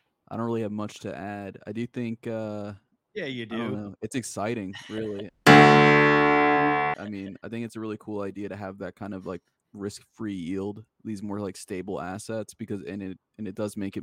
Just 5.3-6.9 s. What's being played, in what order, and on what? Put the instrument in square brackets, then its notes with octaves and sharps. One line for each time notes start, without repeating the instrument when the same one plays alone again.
[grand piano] D2 [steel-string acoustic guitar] D3